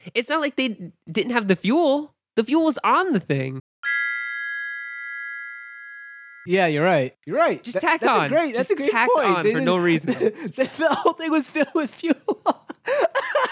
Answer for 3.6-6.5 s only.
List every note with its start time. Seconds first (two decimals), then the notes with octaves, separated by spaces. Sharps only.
3.83 F6 G#6 B6 C7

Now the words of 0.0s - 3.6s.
it's not like they didn't have the fuel. The fuel was on the thing.